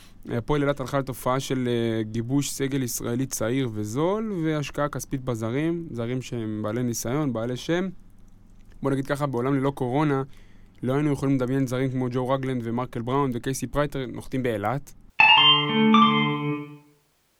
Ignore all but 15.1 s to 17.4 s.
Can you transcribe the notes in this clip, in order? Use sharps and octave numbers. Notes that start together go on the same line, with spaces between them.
A5
A#5
D3 C6
A3
D6
D3 C6